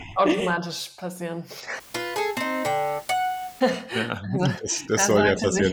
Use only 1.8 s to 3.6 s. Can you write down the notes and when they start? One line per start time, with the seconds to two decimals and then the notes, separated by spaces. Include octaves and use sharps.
1.94 F4 B4
2.16 G#4 A4
2.37 C4 D#4
2.65 D3 G5
3.09 F#5